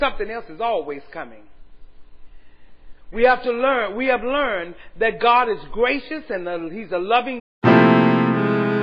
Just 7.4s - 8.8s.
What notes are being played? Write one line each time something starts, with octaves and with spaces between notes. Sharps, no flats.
C3 F3 A3 A#3 C4 E4
G#3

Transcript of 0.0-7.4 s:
Something else is always coming. We have to learn, we have learned that God is gracious and He's a loving